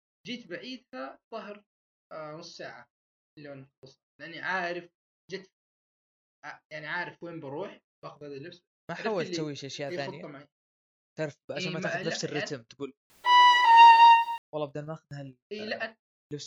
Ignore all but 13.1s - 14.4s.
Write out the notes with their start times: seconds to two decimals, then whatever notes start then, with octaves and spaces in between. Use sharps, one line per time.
13.26 B5
13.67 A#5